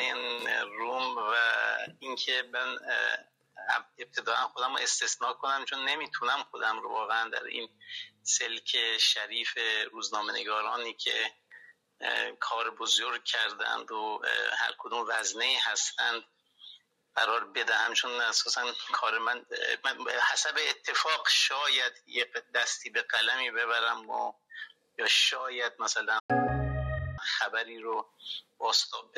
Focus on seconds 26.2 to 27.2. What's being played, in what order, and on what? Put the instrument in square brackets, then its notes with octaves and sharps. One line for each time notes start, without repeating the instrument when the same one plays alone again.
[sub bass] B2 [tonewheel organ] B3 C#4 G#4 [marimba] F#5 G#5 G#6
[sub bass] C#2 [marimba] C3 [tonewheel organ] D#5
[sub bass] F2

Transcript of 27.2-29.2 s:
خبری رو باستاب